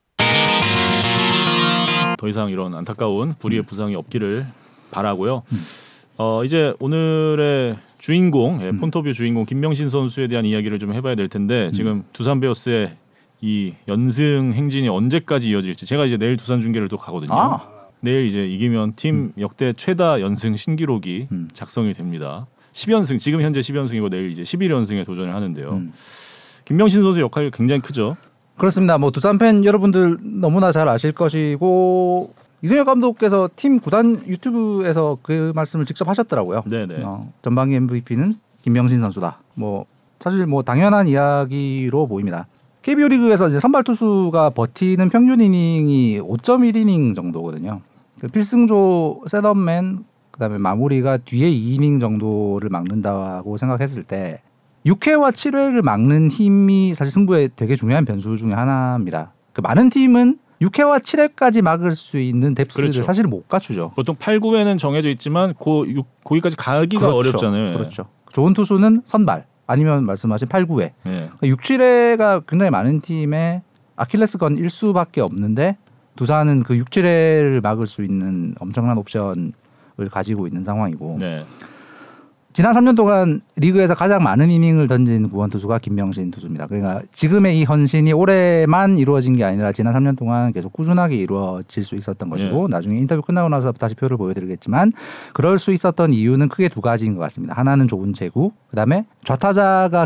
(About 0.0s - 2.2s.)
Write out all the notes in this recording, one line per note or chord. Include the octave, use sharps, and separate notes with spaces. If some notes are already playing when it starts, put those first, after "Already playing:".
A#2 G#3 B3 D#4 A#4
D3
F3
G#2 F#3 A#3 F4
F#2
G#2
A#2 F#3 A#3 F4
B2
D#3
F3 A#3 F4
F3 A#3 F4